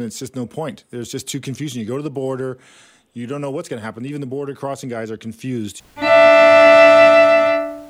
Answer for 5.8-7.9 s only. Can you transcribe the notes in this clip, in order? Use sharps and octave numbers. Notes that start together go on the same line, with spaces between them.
D4 E5